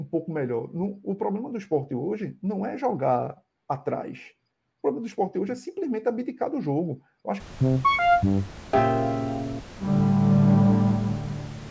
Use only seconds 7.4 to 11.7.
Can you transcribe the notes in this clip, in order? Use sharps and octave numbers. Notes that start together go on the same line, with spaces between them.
C3
C#6
F5
G2
A#2 C#3 A#3 F4 G4 C5 E5
A2 D3 G3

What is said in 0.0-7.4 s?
pouco melhor. No, o problema do esporte hoje não é jogar atrás. O problema do esporte hoje é simplesmente abdicar do jogo. Eu acho